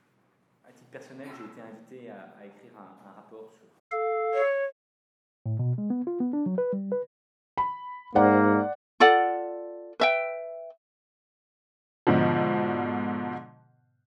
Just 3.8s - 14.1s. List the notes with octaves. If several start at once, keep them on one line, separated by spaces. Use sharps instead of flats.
A4 F5
C#5
A2
B2
G#3
B3
F4
B3
D4
F#3
B4
G3
B4
B5
G#2 A#3 C5 D5 F#5
F4 A4 D5 F#5
B4 E5 G5
G#2 B2 D3 F3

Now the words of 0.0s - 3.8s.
à titre personnel, j'ai été invité à, écrire un, rapport sur